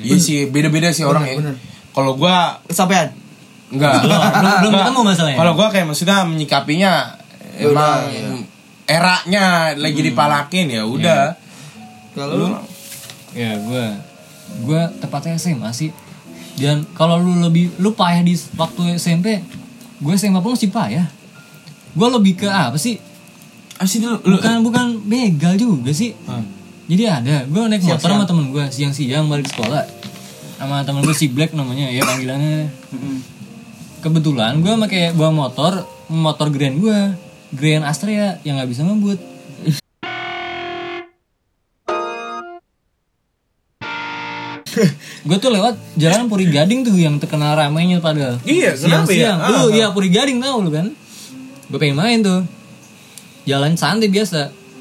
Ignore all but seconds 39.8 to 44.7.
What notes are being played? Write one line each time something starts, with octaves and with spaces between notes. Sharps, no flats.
F4 F#5
F3 G#3 A#3 F4 A4 D#6
D4 A#4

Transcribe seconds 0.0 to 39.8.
iya sih beda beda sih orang ya. Bener. kalau gue Kesampaian. enggak. Belum- belum- ketemu masalahnya. kalau gue kayak maksudnya menyikapinya Ya emang iya. eranya lagi dipalakin ya udah. Kalau Ya gue gue tepatnya SMA sih. Dan kalau lu lebih lu payah di waktu SMP, gue SMA pun masih payah. Gue lebih ke apa sih? Asli dulu lu Bukan bukan begal juga sih. Hmm. Jadi ada, gue naik motor Siang-siang. sama temen gue siang-siang balik sekolah sama temen gue si Black namanya ya panggilannya. Kebetulan gue pakai bawa motor, motor Grand gue, Grand Astrea yang nggak bisa ngebut.